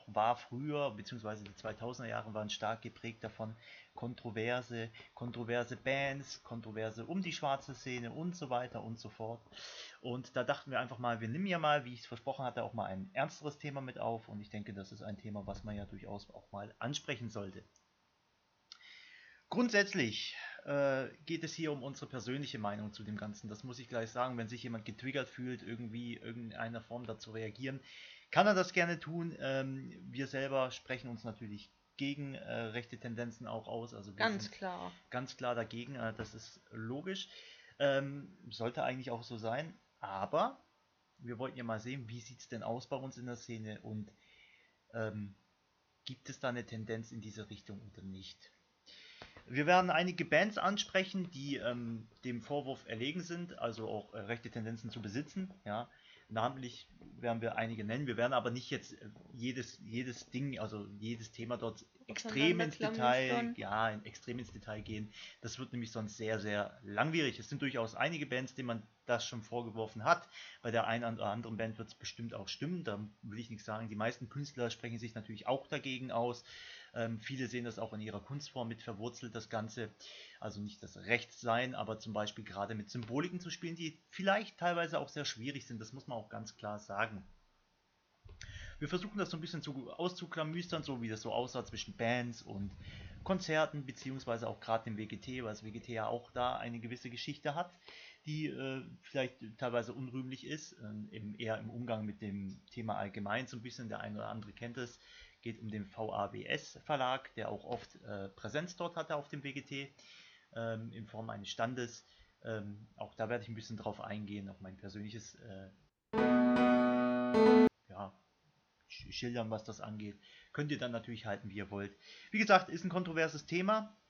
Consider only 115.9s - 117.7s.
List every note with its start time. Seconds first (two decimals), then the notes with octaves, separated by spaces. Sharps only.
116.13 A3
116.18 B2 B3
116.56 B2 B3
117.34 A3
117.46 B3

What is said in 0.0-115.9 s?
War früher, beziehungsweise die 2000er Jahre waren stark geprägt davon. Kontroverse, kontroverse Bands, Kontroverse um die schwarze Szene und so weiter und so fort. Und da dachten wir einfach mal, wir nehmen ja mal, wie ich es versprochen hatte, auch mal ein ernsteres Thema mit auf. Und ich denke, das ist ein Thema, was man ja durchaus auch mal ansprechen sollte. Grundsätzlich äh, geht es hier um unsere persönliche Meinung zu dem Ganzen. Das muss ich gleich sagen. Wenn sich jemand getriggert fühlt, irgendwie irgendeiner Form dazu reagieren, kann er das gerne tun. Ähm, wir selber sprechen uns natürlich gegen äh, rechte Tendenzen auch aus. Also wir Ganz sind klar. ganz klar dagegen. Äh, das ist logisch. Ähm, sollte eigentlich auch so sein. Aber wir wollten ja mal sehen, wie sieht es denn aus bei uns in der Szene und ähm, gibt es da eine Tendenz in diese Richtung oder nicht? Wir werden einige Bands ansprechen, die ähm, dem Vorwurf erlegen sind, also auch äh, rechte Tendenzen zu besitzen. Ja. Namentlich werden wir einige nennen. Wir werden aber nicht jetzt äh, jedes, jedes Ding, also jedes Thema dort extrem ins Detail, ja, extrem ins Detail gehen. Das wird nämlich sonst sehr, sehr langwierig. Es sind durchaus einige Bands, denen man das schon vorgeworfen hat. Bei der einen oder anderen Band wird es bestimmt auch stimmen. Da will ich nichts sagen. Die meisten Künstler sprechen sich natürlich auch dagegen aus. Ähm, viele sehen das auch in ihrer Kunstform mit verwurzelt, das Ganze. Also nicht das Rechtssein, aber zum Beispiel gerade mit Symboliken zu spielen, die vielleicht teilweise auch sehr schwierig sind. Das muss man auch ganz klar sagen. Wir versuchen das so ein bisschen zu, auszuklamüstern, so wie das so aussah zwischen Bands und Konzerten, beziehungsweise auch gerade dem WGT, weil das WGT ja auch da eine gewisse Geschichte hat, die äh, vielleicht teilweise unrühmlich ist, ähm, im, eher im Umgang mit dem Thema allgemein so ein bisschen, der eine oder andere kennt es, geht um den VABS Verlag, der auch oft äh, Präsenz dort hatte auf dem WGT, ähm, in Form eines Standes. Ähm, auch da werde ich ein bisschen drauf eingehen, auf mein persönliches äh,